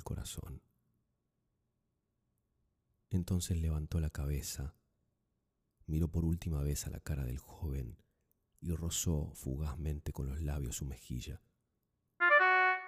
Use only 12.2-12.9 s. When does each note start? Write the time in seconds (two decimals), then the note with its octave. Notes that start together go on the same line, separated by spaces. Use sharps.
12.21 F4
12.30 D5
12.40 F#4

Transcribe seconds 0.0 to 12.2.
corazón. Entonces levantó la cabeza, miró por última vez a la cara del joven y rozó fugazmente con los labios su mejilla.